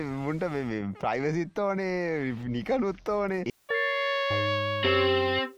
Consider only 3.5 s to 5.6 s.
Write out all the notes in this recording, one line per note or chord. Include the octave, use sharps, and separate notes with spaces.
A#4 C#5 A6 C7
G#2
F#2 C4 G4 E7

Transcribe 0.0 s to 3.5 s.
මුන්ට ප්‍රයිවසිත් ඕනේ නිකනුත් ඕනේ.